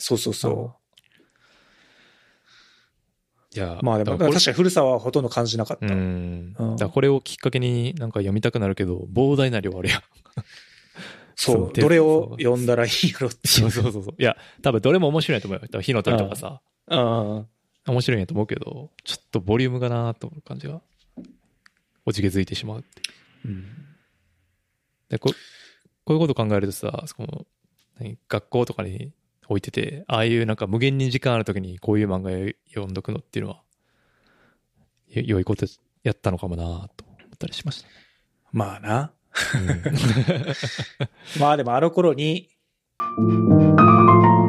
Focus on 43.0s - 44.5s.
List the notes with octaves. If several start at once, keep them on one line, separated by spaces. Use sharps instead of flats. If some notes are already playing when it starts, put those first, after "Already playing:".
Already playing: D6
A2 F3
G2 D#3
A2 F3 D#6
D6
D6
A2 F3 C6
A#5